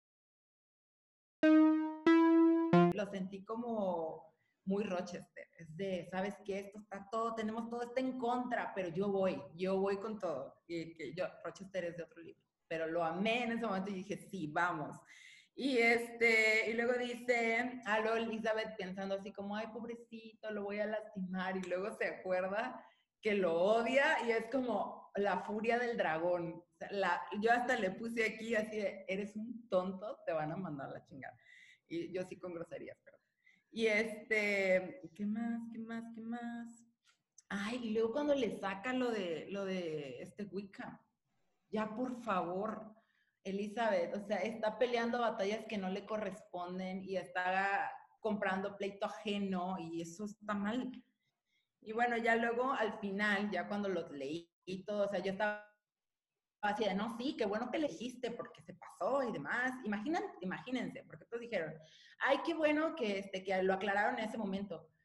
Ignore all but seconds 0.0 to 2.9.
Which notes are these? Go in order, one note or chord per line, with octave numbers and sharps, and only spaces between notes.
D#4
E4
F3